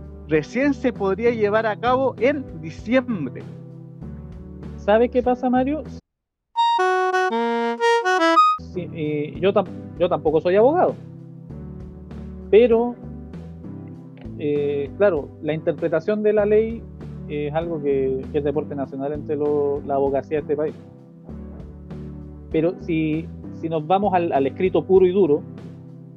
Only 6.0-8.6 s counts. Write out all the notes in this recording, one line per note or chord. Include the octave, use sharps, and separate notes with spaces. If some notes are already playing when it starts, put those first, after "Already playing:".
A#5
F#4
F#4
A#3
A#4
F#4
E4
D#6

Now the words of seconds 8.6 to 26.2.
Eh, yo, tampoco soy abogado, pero eh, claro, la interpretación de la ley es algo que, es deporte nacional entre la abogacía de este país. Pero si, nos vamos al, escrito puro y duro,